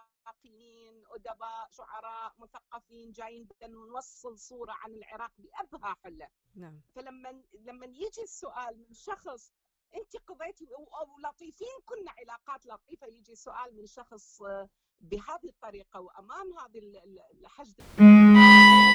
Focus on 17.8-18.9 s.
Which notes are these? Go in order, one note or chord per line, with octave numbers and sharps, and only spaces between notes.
G#3
B5